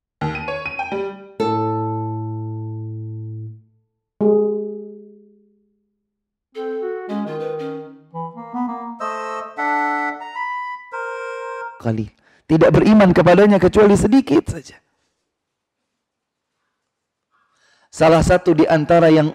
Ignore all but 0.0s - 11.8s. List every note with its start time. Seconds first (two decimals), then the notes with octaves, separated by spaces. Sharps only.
0.21 D#2
0.35 D#7
0.48 C#5
0.66 D#7
0.79 G5
0.92 G3
1.40 A2 A4
4.21 G#3 G4
6.55 C4 A4
6.82 F#4
7.09 G#3 C#4
7.26 D#3 F4
7.39 B4
7.59 C#4
8.13 E3
8.36 A#3
8.54 B3
8.68 A#3
9.00 A3 C5 D#5 E6
9.58 D4 A4 E5 F#5
10.21 A#5
10.35 B5
10.92 A#4 C5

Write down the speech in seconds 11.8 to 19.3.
qalil. Tidak beriman kepadanya kecuali sedikit saja. Salah satu di antara yang